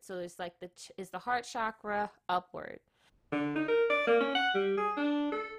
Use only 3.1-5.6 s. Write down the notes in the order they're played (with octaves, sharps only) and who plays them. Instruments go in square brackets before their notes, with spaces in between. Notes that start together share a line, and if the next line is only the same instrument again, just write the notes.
[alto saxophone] D3
D#4
A#4
D5
A#3
C#4
F#5
G3
G#4
D4
A4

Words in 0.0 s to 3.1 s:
So it's like the is the heart chakra upward.